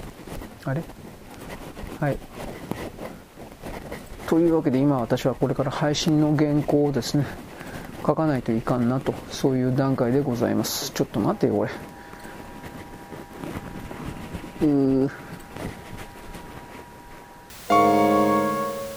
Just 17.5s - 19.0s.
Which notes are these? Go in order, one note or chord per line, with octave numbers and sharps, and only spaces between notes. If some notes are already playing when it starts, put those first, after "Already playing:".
G#2 D3 A3 A#4 C#5 F5 C#6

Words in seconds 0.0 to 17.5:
あれ？はい。というわけで今私はこれから配信の原稿をですね。書かないといかんなとそういう段階でございます。ちょっと待ってよこれ。うー。